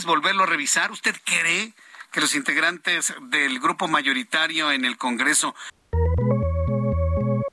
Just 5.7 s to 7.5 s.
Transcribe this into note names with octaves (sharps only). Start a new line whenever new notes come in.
E2 A#4
B4
B2 G#3 B4
C#5
E2
B2 G#3
E2
B2 G#3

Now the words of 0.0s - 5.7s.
¿Volverlo a revisar? ¿Usted cree que los integrantes del grupo mayoritario en el Congreso